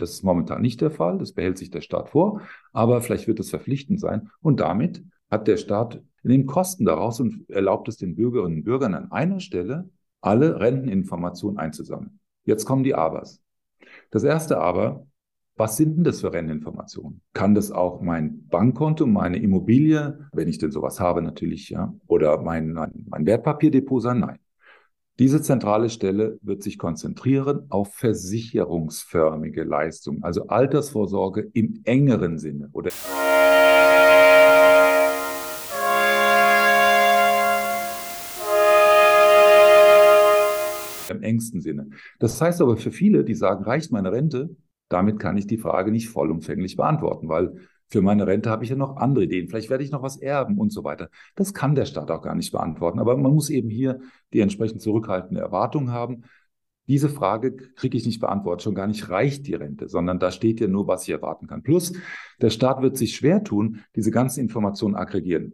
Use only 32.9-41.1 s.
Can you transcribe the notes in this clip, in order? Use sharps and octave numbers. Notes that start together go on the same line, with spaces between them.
C#4 F4 A#4 D#5
G#3 F4 C#5 F5
F4 G#4 D#5